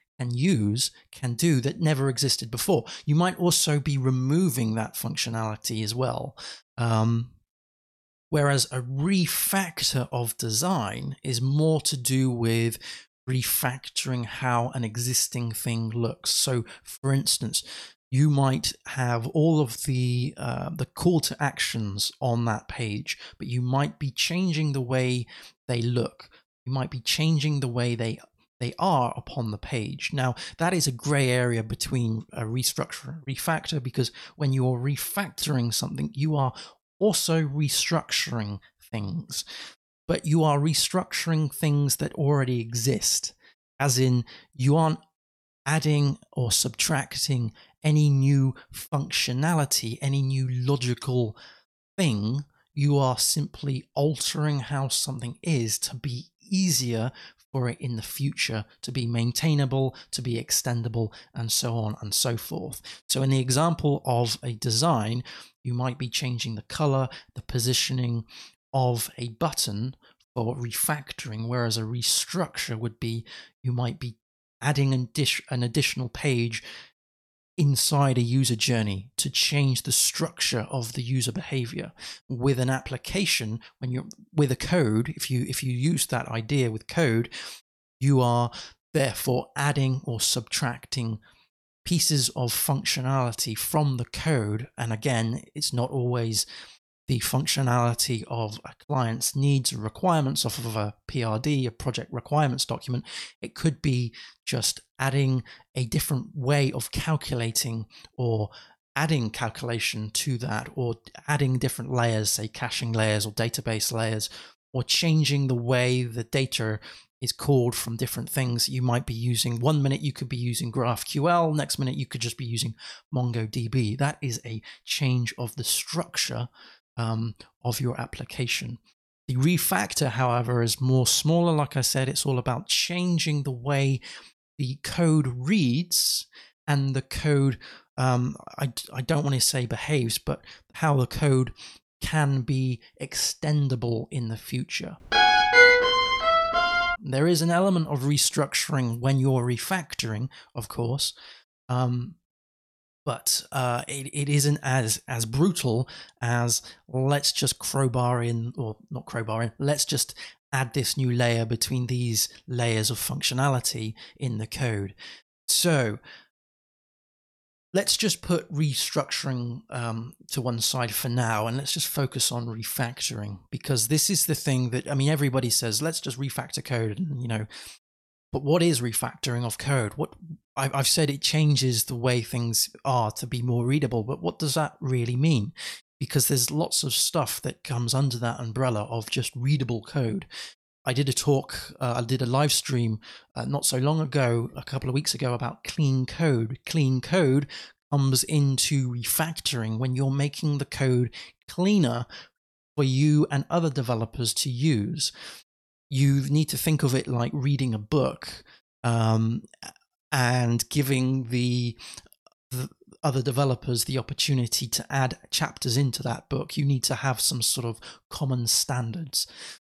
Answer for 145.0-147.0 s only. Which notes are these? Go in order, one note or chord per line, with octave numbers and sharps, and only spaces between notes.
F#5 G#5
B4 C7
C6
E5
F5 C6